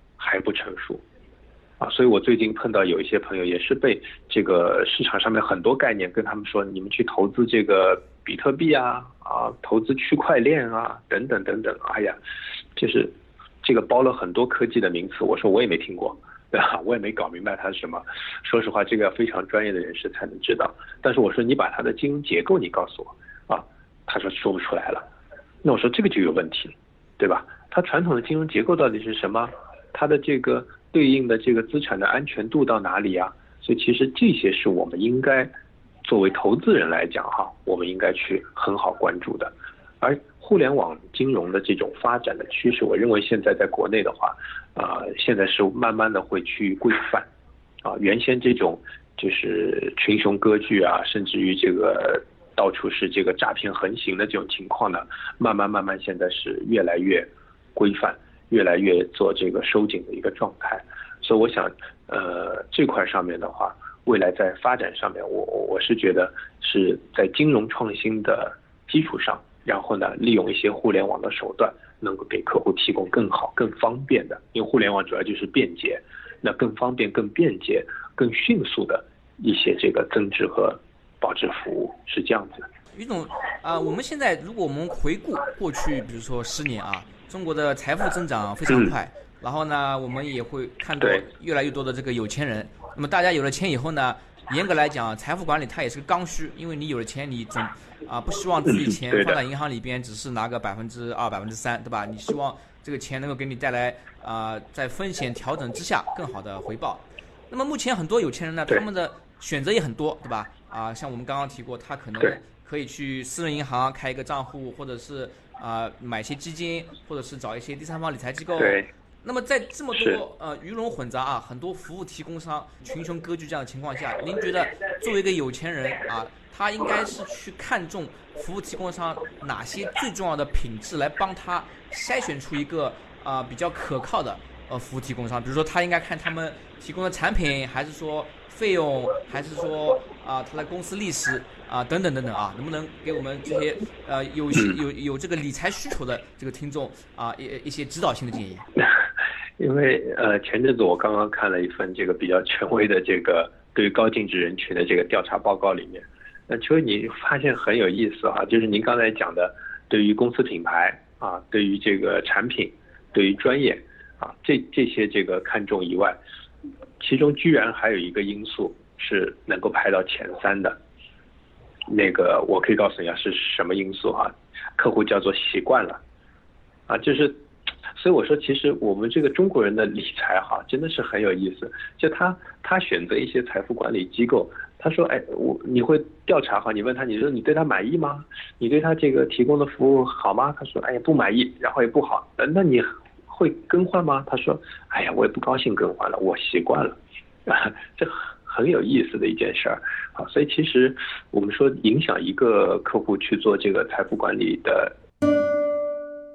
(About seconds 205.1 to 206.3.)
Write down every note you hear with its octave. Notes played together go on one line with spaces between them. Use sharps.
D4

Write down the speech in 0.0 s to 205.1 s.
还不成熟啊！所以我最近碰到有一些朋友也是被这个市场上面很多概念跟他们说，你们去投资这个比特币啊啊，投资区块链啊等等等等，哎呀，就是这个包了很多科技的名词，我说我也没听过，对吧？我也没搞明白它是什么。说实话，这个要非常专业的人士才能知道。但是我说你把它的金融结构你告诉我。啊，他说说不出来了，那我说这个就有问题，对吧？它传统的金融结构到底是什么？它的这个对应的这个资产的安全度到哪里啊？所以其实这些是我们应该作为投资人来讲哈，我们应该去很好关注的。而互联网金融的这种发展的趋势，我认为现在在国内的话，啊，现在是慢慢的会趋于规范，啊，原先这种就是群雄割据啊，甚至于这个。到处是这个诈骗横行的这种情况呢，慢慢慢慢现在是越来越规范，越来越做这个收紧的一个状态。所以我想，呃，这块上面的话，未来在发展上面，我我我是觉得是在金融创新的基础上，然后呢，利用一些互联网的手段，能够给客户提供更好、更方便的，因为互联网主要就是便捷，那更方便、更便捷、更迅速的一些这个增值和。保值服务是这样子的，于总啊，我们现在如果我们回顾过去，比如说十年啊，中国的财富增长非常快，然后呢，我们也会看到越来越多的这个有钱人。那么大家有了钱以后呢，严格来讲，财富管理它也是个刚需，因为你有了钱，你总啊不希望自己钱放在银行里边只是拿个百分之二、百分之三，对吧？你希望这个钱能够给你带来啊，在风险调整之下更好的回报。那么目前很多有钱人呢，他们的选择也很多，对吧？啊，像我们刚刚提过，他可能可以去私人银行开一个账户，或者是啊买些基金，或者是找一些第三方理财机构。对。那么在这么多呃鱼龙混杂啊，很多服务提供商群雄割据这样的情况下，您觉得作为一个有钱人啊，他应该是去看重服务提供商哪些最重要的品质，来帮他筛选出一个啊比较可靠的呃服务提供商？比如说他应该看他们提供的产品，还是说？费用还是说啊，他的公司历史啊，等等等等啊，能不能给我们这些呃有有有这个理财需求的这个听众啊一一些指导性的建议？因为呃前阵子我刚刚看了一份这个比较权威的这个对于高净值人群的这个调查报告里面，那其实你发现很有意思啊，就是您刚才讲的对于公司品牌啊，对于这个产品，对于专业啊这这些这个看重以外。其中居然还有一个因素是能够排到前三的。那个我可以告诉你啊，是什么因素哈？客户叫做习惯了，啊，就是，所以我说，其实我们这个中国人的理财哈， 真的是很有意思。就他他选择一些财富管理机构，他说，哎，我你会调查哈？你问他，你说你对他满意吗？你对他这个提供的服务好吗？他说，哎呀，不满意，然后也不好。那你会更换吗？他说，哎呀，我也不高兴更换了，我习惯了。啊， 这。很有意思的一件事儿，好，所以其实我们说影响一个客户去做这个财富管理的，